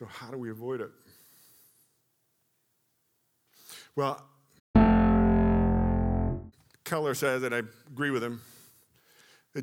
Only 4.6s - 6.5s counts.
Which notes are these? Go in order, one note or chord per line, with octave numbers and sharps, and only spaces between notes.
F1 A3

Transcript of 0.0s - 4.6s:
how do we avoid it? Well,